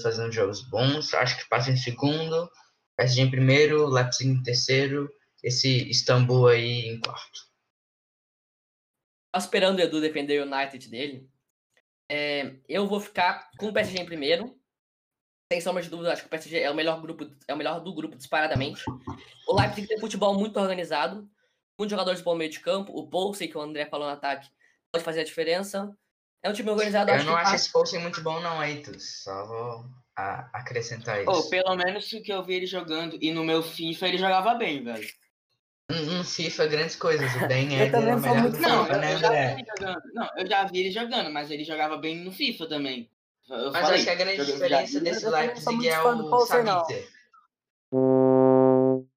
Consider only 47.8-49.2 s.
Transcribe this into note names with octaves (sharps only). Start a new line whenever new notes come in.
C3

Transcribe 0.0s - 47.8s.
fazendo jogos bons. Acho que passa em segundo, PSG em primeiro, Leipzig em terceiro, esse Istambul aí em quarto. Esperando o Edu defender o United dele, é, eu vou ficar com o PSG em primeiro. Sem sombra de dúvida, acho que o PSG é o melhor grupo, é o melhor do grupo disparadamente. O Leipzig tem futebol muito organizado, muitos jogadores bom meio de campo. O Poulsen, que o André falou no ataque, pode fazer a diferença. É um time organizado. Eu acho não acho esse Poulsen muito bom, não, Eitos. Só vou acrescentar isso. Oh, pelo menos o que eu vi ele jogando. E no meu FIFA ele jogava bem, velho. No FIFA, grandes coisas. O Ben é o melhor muito não, FIFA, né, André? Não, eu já vi ele jogando, mas ele jogava bem no FIFA também. Eu mas falei, acho que a grande diferença desse Leipzig é o Sabitzer.